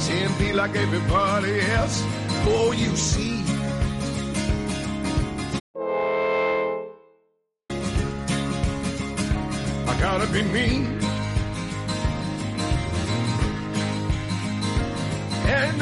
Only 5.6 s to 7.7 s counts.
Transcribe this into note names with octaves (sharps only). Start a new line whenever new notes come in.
E2 E3 G#3 A4 C5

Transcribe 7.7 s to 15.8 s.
I gotta be me. And